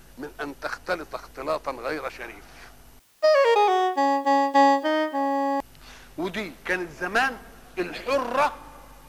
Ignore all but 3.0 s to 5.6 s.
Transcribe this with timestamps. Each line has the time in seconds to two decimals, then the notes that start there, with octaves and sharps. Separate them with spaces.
3.23 D#5
3.35 C#5
3.45 A#4
3.56 G#4
3.68 F#4
3.97 C#4
4.26 C#4
4.55 C#4
4.84 D#4
5.13 C#4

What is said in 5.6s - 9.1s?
ودي كانت زمان الحرة